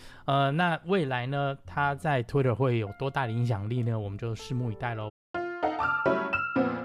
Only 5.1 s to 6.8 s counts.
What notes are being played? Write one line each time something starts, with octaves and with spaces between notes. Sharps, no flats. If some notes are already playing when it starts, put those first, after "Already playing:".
F4
D#4 A4 F5 F#5
A5 D6 E6 F6
F#3 G3 A3 C#4 E4 B5
E6 F6 E7
F2 A#2 F3 B3 C4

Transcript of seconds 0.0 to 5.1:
呃，那未来呢，他在 Twitter 会有多大的影响力呢？我们就拭目以待喽。